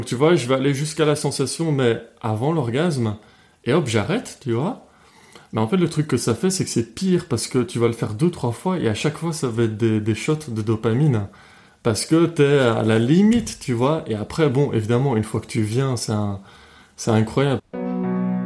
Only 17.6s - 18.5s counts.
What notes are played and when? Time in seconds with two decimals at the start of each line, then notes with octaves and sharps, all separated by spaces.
17.73 F#3 B3
18.03 B2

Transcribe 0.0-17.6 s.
tu vois, je vais aller jusqu'à la sensation, mais avant l'orgasme, et hop, j'arrête, tu vois. Mais en fait, le truc que ça fait, c'est que c'est pire parce que tu vas le faire deux, trois fois et à chaque fois, ça va être des, des shots de dopamine parce que t'es à la limite, tu vois. Et après, bon, évidemment, une fois que tu viens, c'est c'est incroyable